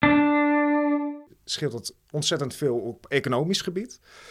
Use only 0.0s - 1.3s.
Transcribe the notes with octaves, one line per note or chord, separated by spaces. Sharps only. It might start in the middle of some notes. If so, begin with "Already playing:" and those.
D4